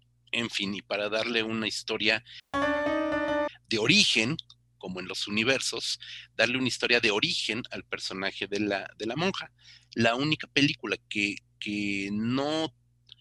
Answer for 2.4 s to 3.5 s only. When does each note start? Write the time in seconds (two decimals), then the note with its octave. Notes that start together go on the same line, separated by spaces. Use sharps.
2.54 C#4
2.62 D4
2.86 D#4
3.12 D4
3.28 D4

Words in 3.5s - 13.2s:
de origen, como en los universos, darle una historia de origen al personaje de la, de la monja. La única película que, que no